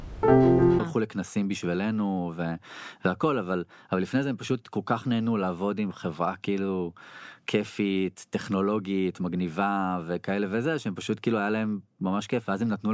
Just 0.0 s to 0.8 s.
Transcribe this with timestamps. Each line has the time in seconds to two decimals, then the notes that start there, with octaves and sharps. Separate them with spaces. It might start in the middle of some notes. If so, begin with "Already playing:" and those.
0.23 A4
0.28 C3 G4
0.44 F3
0.58 F3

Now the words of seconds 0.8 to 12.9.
הלכו לכנסים בשבילנו ו, והכל, אבל, אבל לפני זה הם פשוט כל כך נהנו לעבוד עם חברה כאילו כיפית, טכנולוגית, מגניבה וכאלה וזה, שהם פשוט כאילו היה להם ממש כיף, ואז הם נתנו